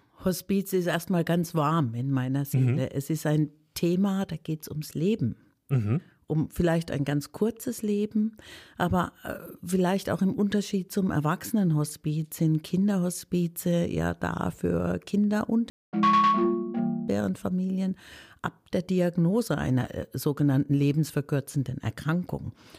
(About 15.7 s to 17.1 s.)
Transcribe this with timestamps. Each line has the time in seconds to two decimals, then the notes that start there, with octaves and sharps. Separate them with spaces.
15.93 F3 G#3 E4
16.03 C#6
16.13 C#6
16.24 C#6
16.34 G3 A#3 F4
16.74 E3 G3 A#3